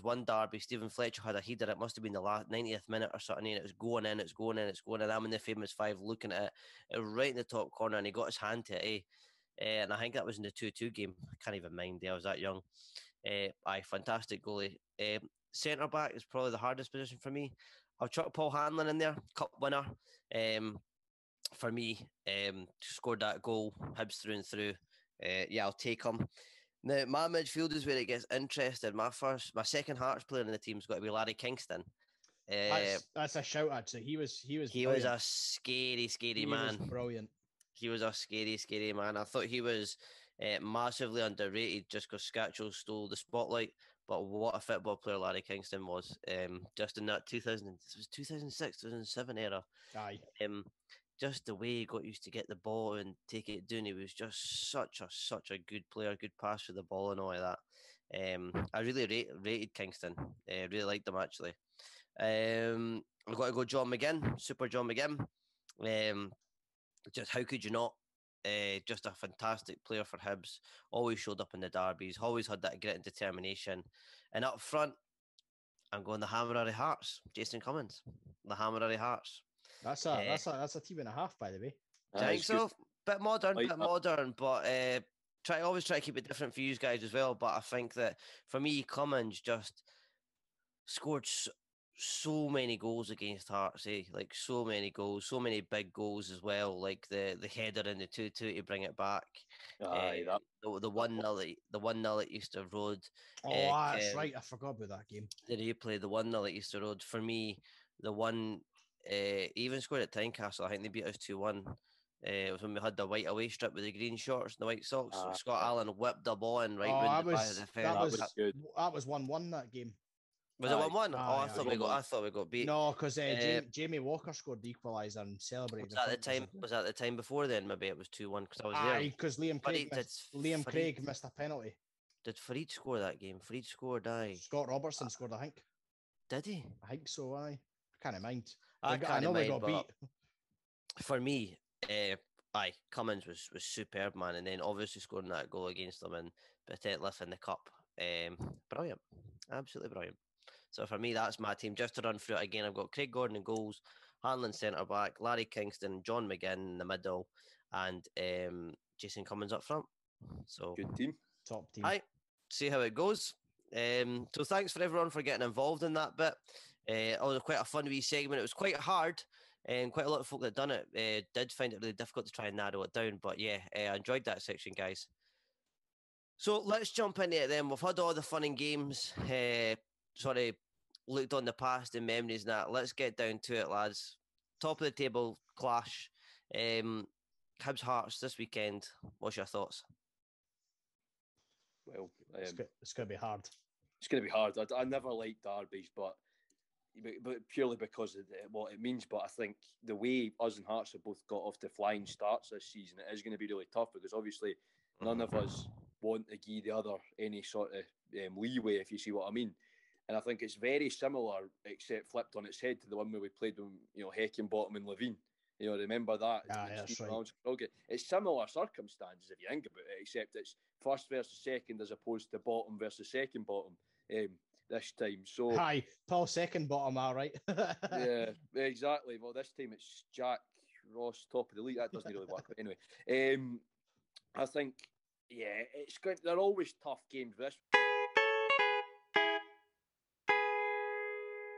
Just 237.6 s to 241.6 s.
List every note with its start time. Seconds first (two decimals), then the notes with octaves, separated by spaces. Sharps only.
237.74 G#4 B4
238.17 A4 C#5
238.50 C#5
238.59 G#4 B4
239.16 E4 G#4
240.29 G#4 B4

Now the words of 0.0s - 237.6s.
one derby, Stephen Fletcher had a header. It must have been the last 90th minute or something, and it was going in, it's going in, it's going in. I'm in the famous five looking at it, right in the top corner, and he got his hand to it. Eh? Uh, and I think that was in the 2 2 game. I can't even mind, I was that young. Uh, aye, fantastic goalie. Centre back is probably the hardest position for me. I'll chuck Paul Hanlon in there, cup winner. Um, for me, um, scored that goal, Hibs through and through. Uh, yeah, I'll take him. Now, my midfield is where it gets interesting. My first, my second Hearts player in the team's got to be Laryea Kingston. Uh, that's, that's, a shout actually. He was he was he brilliant. was a scary, scary he man. brilliant. He was a scary, scary man. I thought he was uh, massively underrated just because Skacel stole the spotlight. But what a football player Laryea Kingston was. Um, just in that 2000, it was 2006, 2007 era. Aye. Um, just the way he got used to get the ball and take it down. He was just such a such a good player, good pass for the ball and all of that. Um, I really rate, rated Kingston. I uh, really liked them actually. Um, I've got to go John McGinn, Super John McGinn. Um, just how could you not? Uh, just a fantastic player for Hibs. Always showed up in the derbies. Always had that grit and determination. And up front, I'm going the Hammer Hearts. Jason Cummings, the Hammer Hearts. That's a uh, that's a that's a team and a half, by the way. I think so. Good. Bit modern, bit modern, but uh, try always try to keep it different for you guys as well. But I think that for me, Cummings just scored so, so many goals against Hearts, eh? Like so many goals, so many big goals as well. Like the the header in the two two to bring it back. Aye, uh, the, the one nil the one nil at Easter Road. Oh, uh, that's um, right. I forgot about that game. The replay, the one nil at Easter Road. For me, the one uh, even scored at Tynecastle. I think they beat us 2 1. Uh, it was when we had the white away strip with the green shorts and the white socks. Uh, Scott Allan whipped the ball in right oh, that was, the that, was, that was good. That was 1 1 that game. Was it one one? Oh, Aye, I thought we got. I thought we got beat. No, because uh, Uh, Jamie, Jamie Walker scored the equaliser and celebrated. was that the time? Was that the time before then? Maybe it was two one because I was Aye, there. because Liam Farid Craig, missed, Liam Farid- Craig missed a penalty. Did Farid score that game? Farid scored. Aye. Scott Robertson scored, I think. Did he? I think so. Aye, can't mind. I We got- I know we mind, got but beat. for me, uh, aye, Cummings was was superb, man, and then obviously scoring that goal against them and Betetliff in the cup, um, brilliant, absolutely brilliant. So for me, that's my team. Just to run through it again, I've got Craig Gordon in goals, Hanlon centre back, Laryea Kingston, John McGinn in the middle, and um, Jason Cummings up front. So Good team. Top team. Aye, see how it goes. Um, so thanks for everyone for getting involved in that bit. Uh, it was quite a fun wee segment. It was quite hard, and quite a lot of folk that done it uh, did find it really difficult to try and narrow it down. But yeah, uh, I enjoyed that section, guys. So let's jump into it then. We've had all the fun and games. Uh, sorry, looked on the past and memories and that. Let's get down to it, lads. Top of the table clash. Um, Hibs Hearts this weekend. What's your thoughts? Well, um, it's going to be hard. It's going to be hard. I, I never liked derbies, but but purely because of the, what it means. But I think the way us and Hearts have both got off to flying starts this season, it is going to be really tough because obviously none of us want to give the other any sort of um, leeway, if you see what I mean. And I think it's very similar, except flipped on its head to the one where we played when you know Heckingbottom and Levein. You know, remember that? Aye, When that's right. Okay, it's similar circumstances if you think about it, except it's first versus second as opposed to bottom versus second bottom um, this time. So Aye, Paul second bottom, all right. yeah, exactly. Well, this time it's Jack Ross top of the league. That doesn't really work. But anyway, um, I think yeah, it's good. They're always tough games. This